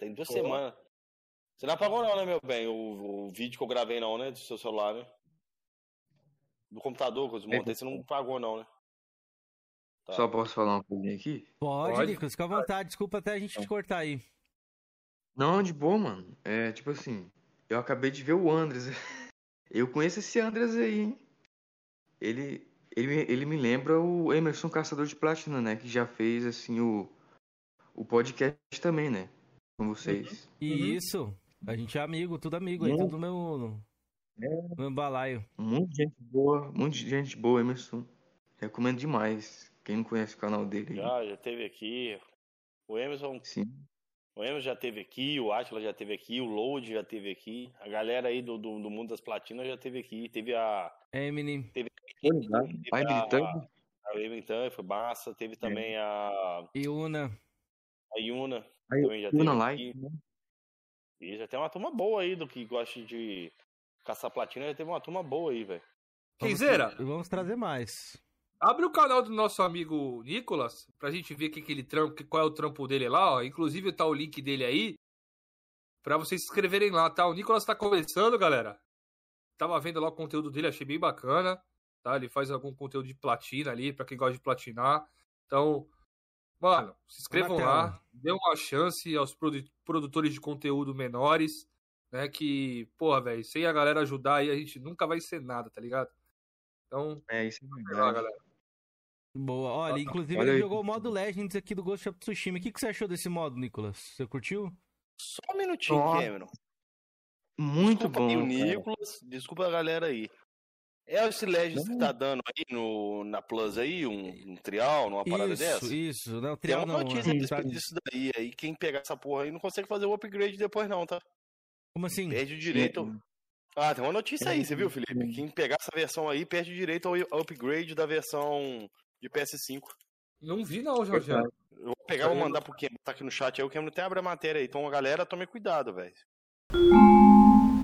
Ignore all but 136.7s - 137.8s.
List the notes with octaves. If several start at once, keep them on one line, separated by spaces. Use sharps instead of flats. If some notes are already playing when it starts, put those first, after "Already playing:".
F4
G#3 A3 C4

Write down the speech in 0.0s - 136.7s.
Tem duas semanas. Você não apagou não, né, meu bem? O, o vídeo que eu gravei não, né? Do seu celular, né? do computador que eu desmontei, você não pagou, não, né? Tá. Só posso falar uma coisinha aqui? Pode, Pode. Nicolas, fica à vontade. Desculpa até a gente te cortar aí. Não, de boa, mano. É tipo assim, eu acabei de ver o Andres. Eu conheço esse Andres aí, hein? Ele, ele, me- ele me lembra o Emerson Caçador de Platina, né? Que já fez, assim, o, o podcast também, né? Com vocês. E Uhum. isso, a gente é amigo, tudo amigo aí, Uhum. tudo meu, no É. meu balaio. Muita gente boa, muita gente boa, Emerson. Recomendo demais. Quem não conhece o canal dele aí. Já, já teve aqui. O Emerson, Sim. o Emerson já teve aqui, o Atila já teve aqui, o Load já teve aqui. A galera aí do, do, do mundo das platinas já teve aqui. Teve a. Eminem, Teve Vai a, a Eminem foi massa. Teve também a, Iuna. a Yuna. Aí, Também já Luna teve Live, aqui. né? E já tem uma turma boa aí do que gosta de caçar platina. Já teve uma turma boa aí, velho. Kenzeira, Vamos trazer mais. Abre o canal do nosso amigo Nicolas pra gente ver que que ele trampo, qual é o trampo dele lá, ó. Inclusive tá o link dele aí pra vocês se inscreverem lá, tá? O Nicolas tá começando, galera. Tava vendo lá o conteúdo dele, achei bem bacana, tá? Ele faz algum conteúdo de platina ali pra quem gosta de platinar. Então, mano, se inscrevam lá, dê uma chance aos produ- produtores de conteúdo menores, né? Que, porra, velho, sem a galera ajudar aí a gente nunca vai ser nada, tá ligado? Então, É, isso é lá, galera. Boa. Olha, inclusive Olha ele aí. jogou o modo Legends aqui do Ghost of Tsushima. O que, que você achou desse modo, Nicolas? Você curtiu? Só um minutinho, Nossa. Cameron. Muito desculpa bom. aí o. Nicolas, desculpa a galera aí. É esse Legends que tá dando aí no, na Plus aí, um, um trial, numa parada isso, dessa? isso. Não, Tem trial uma não. notícia né? respeito disso daí. Aí quem pegar essa porra aí não consegue fazer o upgrade depois, não, tá? Como assim? Perde o direito. Ah, tem uma notícia aí, você viu, Felipe? Quem pegar essa versão aí perde o direito ao upgrade da versão de PS5. Não vi não, Jorge. Eu vou pegar e vou mandar pro Cameron, tá aqui no chat aí, o Cameron até abre a matéria aí. Então, a galera, tome cuidado, velho.